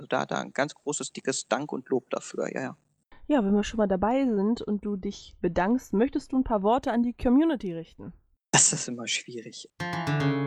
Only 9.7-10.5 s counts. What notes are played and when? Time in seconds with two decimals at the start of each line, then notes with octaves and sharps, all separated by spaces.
9.80 F3
9.93 E3
10.07 D3
10.20 C#3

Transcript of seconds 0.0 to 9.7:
Also da, da ein ganz großes, dickes Dank und Lob dafür. Ja, ja. Ja, wenn wir schon mal dabei sind und du dich bedankst, möchtest du ein paar Worte an die Community richten? Das ist immer schwierig.